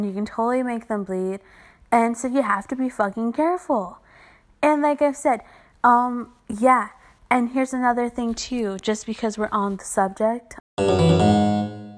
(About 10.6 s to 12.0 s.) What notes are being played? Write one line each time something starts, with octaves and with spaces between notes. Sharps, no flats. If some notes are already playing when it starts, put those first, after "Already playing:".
G2
F#2
E3
F#2
G#2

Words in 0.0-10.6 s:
You can totally make them bleed. And so you have to be fucking careful. And like I've said, um, yeah. And here's another thing too, just because we're on the subject.